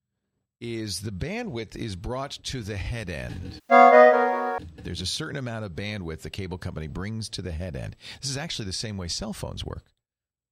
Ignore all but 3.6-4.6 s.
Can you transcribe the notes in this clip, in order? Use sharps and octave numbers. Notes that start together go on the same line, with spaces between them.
B3 C#5 F5
B3 B4 D#5
B3 A#4 C#5
F#4